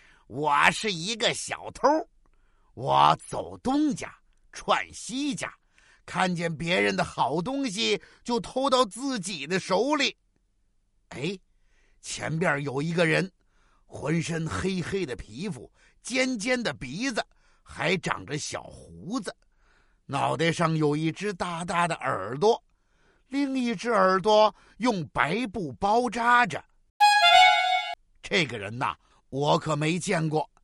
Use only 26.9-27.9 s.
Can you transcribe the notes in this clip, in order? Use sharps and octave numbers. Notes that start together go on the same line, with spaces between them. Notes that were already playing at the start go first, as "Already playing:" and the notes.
G#5
F5
F#5